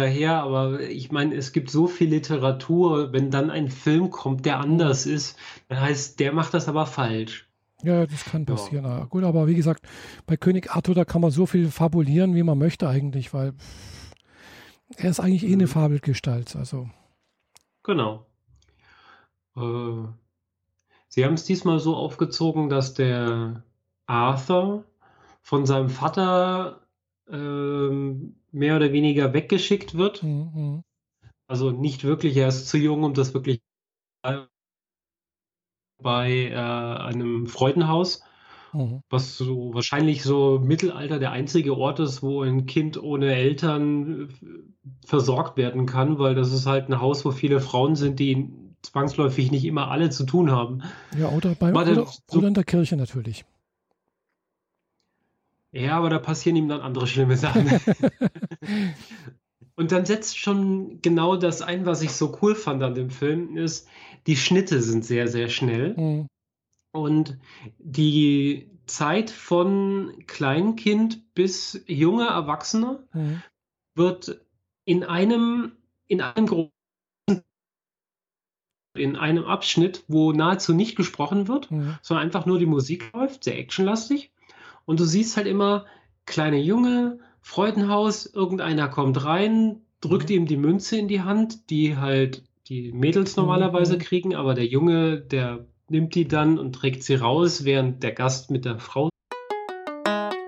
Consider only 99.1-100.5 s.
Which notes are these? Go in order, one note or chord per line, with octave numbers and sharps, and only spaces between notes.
B4
G#4
F#4
D4
G#3 E4
F#4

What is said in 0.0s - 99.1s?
daher, aber ich meine, es gibt so viel Literatur, wenn dann ein Film kommt, der anders ist, dann heißt, der macht das aber falsch. Ja, das kann passieren. Ja. Gut, aber wie gesagt, bei König Arthur, da kann man so viel fabulieren, wie man möchte eigentlich, weil er ist eigentlich eh eine mhm. Fabelgestalt. Also. Genau. Äh, Sie haben es diesmal so aufgezogen, dass der Arthur von seinem Vater ähm, mehr oder weniger weggeschickt wird. Mhm. Also nicht wirklich, er ist zu jung, um das wirklich bei äh, einem Freudenhaus, mhm. was so wahrscheinlich so Mittelalter der einzige Ort ist, wo ein Kind ohne Eltern äh, versorgt werden kann, weil das ist halt ein Haus, wo viele Frauen sind, die zwangsläufig nicht immer alle zu tun haben. Ja, oder, bei, oder, so, oder in der Kirche natürlich. Ja, aber da passieren ihm dann andere schlimme Sachen. Und dann setzt schon genau das ein, was ich so cool fand an dem Film, ist, die Schnitte sind sehr, sehr schnell. Mhm. Und die Zeit von Kleinkind bis junger Erwachsener mhm. wird in einem, in einem großen in einem Abschnitt, wo nahezu nicht gesprochen wird, mhm. sondern einfach nur die Musik läuft, sehr actionlastig. Und du siehst halt immer kleine Junge, Freudenhaus, irgendeiner kommt rein, drückt mhm. ihm die Münze in die Hand, die halt die Mädels normalerweise mhm. kriegen, aber der Junge, der nimmt die dann und trägt sie raus, während der Gast mit der Frau